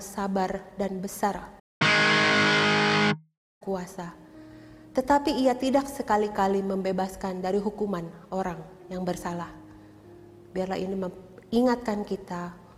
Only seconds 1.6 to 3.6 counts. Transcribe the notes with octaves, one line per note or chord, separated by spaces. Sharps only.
D#3 G#3